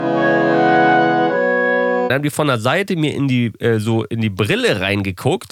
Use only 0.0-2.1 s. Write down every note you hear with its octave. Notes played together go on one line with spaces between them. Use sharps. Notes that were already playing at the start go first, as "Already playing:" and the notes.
Already playing: C#3 E3 G#3 B3
C#5
F#5
F#3 B3 C#5